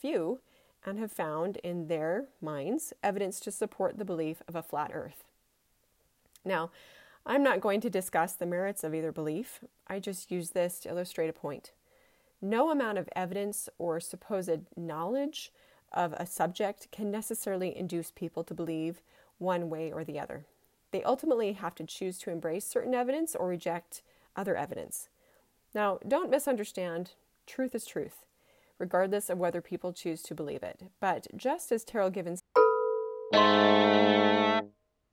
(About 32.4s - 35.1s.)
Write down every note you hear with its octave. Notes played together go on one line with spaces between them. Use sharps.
A4 B4 B5
G#2 A3 D#5 C6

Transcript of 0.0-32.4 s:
view and have found in their minds evidence to support the belief of a flat earth. Now, I'm not going to discuss the merits of either belief. I just use this to illustrate a point. No amount of evidence or supposed knowledge of a subject can necessarily induce people to believe one way or the other. They ultimately have to choose to embrace certain evidence or reject other evidence. Now, don't misunderstand, truth is truth, regardless of whether people choose to believe it. But just as Terryl Givens